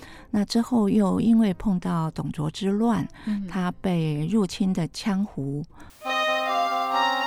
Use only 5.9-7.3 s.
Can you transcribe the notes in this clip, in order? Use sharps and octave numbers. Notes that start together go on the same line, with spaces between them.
C4 D#5
C4
G4 F5
C4
C#4 A#5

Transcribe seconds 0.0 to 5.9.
那之后又因为碰到董卓之乱，她被入侵的羌胡。